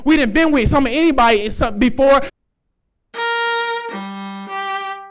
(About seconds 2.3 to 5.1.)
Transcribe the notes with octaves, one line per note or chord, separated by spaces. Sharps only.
A#4
G3
G4